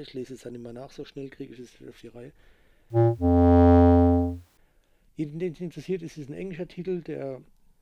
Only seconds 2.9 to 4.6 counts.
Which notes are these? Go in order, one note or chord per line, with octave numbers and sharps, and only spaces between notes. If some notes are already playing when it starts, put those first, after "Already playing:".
A#2
F2